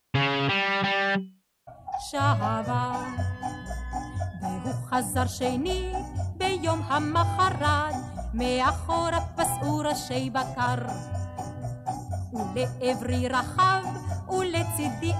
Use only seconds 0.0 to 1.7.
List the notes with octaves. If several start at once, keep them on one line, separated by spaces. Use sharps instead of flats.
C#3
G3
G3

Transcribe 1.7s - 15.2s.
שבה. והוא חזר שני ביום המחרת, מאחורה פסעו ראשי בקר. ולעברי רחב ולצידי